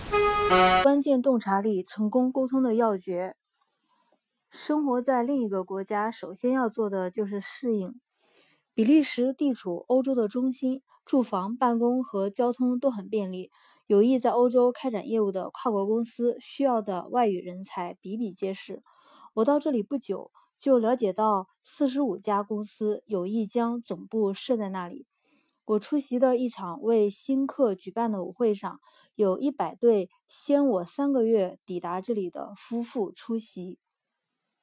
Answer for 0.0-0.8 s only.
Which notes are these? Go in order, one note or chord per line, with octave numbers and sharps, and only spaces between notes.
G#4
F#3